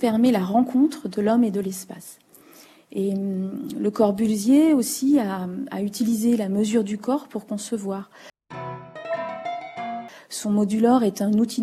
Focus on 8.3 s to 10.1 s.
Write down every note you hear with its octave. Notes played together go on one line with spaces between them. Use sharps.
E2 C3 F#3 B3
D#5
E5
A#2 G3 C4 F5
F#5
F5
F#5
B2 F#3 A#3 F5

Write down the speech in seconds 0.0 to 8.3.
permet la rencontre de l'homme et de l'espace. Et hum, le Corbusier aussi a, utilisé la mesure du corps pour concevoir.